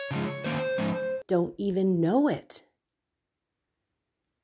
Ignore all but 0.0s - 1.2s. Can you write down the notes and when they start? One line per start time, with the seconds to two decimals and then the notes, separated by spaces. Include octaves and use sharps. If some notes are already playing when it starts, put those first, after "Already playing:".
Already playing: C#5
0.11 C#3 F3 G#3
0.44 D#3 A#3 C#4 C5
0.78 F3 G#3 C#4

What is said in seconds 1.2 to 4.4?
don't even know it.